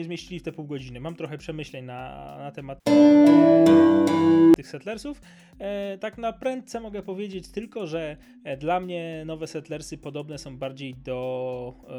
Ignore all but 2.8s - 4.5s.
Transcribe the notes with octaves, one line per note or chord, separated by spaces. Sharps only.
G2 D4
E3
G2
E3